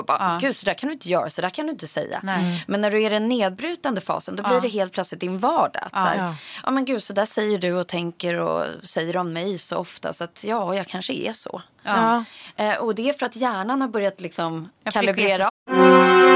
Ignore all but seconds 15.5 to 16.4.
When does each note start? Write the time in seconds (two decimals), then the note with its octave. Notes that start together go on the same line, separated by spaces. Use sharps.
15.73 F#3 C4 F#4 C5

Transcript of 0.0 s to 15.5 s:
Bara, Ja. Gud, så där kan du inte göra, så där kan du inte säga. Nej. Men när du är i den nedbrytande fasen, då blir det helt plötsligt din vardag. Så här, Ja. ja. men gud, så där säger du och tänker och säger om mig så ofta. Så att ja, jag kanske är så. Ja. Eh, och det är för att hjärnan har börjat liksom Ja, det kalibrera